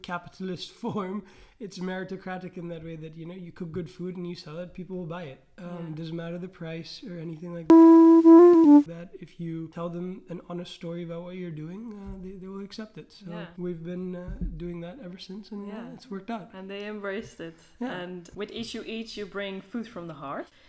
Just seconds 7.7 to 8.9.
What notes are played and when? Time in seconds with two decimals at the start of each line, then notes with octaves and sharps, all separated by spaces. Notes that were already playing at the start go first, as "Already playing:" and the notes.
Already playing: E4
8.23 E4
8.39 F4
8.55 E4
8.65 D4